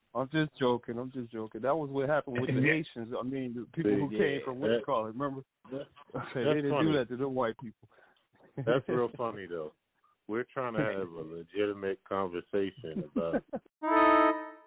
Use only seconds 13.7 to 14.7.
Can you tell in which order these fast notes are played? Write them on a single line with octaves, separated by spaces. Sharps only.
D#4 E4 A4 D#5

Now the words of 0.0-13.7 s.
I'm just joking. I'm just joking. That was what happened with the Haitians. I mean, the people who Yeah, came from what you that- call it. Remember? That, they didn't funny. do that to the white people. That's real funny though. We're trying to have a legitimate conversation about